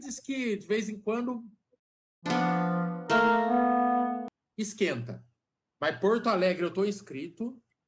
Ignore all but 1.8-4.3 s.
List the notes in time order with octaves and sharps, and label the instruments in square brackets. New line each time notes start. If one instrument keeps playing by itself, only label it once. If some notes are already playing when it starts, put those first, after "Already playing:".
[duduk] F3 [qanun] B3 D4
[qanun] A3 A#3 [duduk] A#4
[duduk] B3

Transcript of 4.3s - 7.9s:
esquenta. Mas Porto Alegre eu estou inscrito.